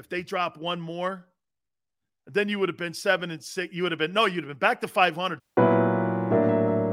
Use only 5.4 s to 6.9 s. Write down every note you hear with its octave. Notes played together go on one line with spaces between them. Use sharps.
A#2 F#3 B3 E4 B4
A2 F#3 A#3 D4 E5
E5
E5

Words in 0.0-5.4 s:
If they drop one more, then you would have been seven and six. You would have been, no, you'd have been back to 500.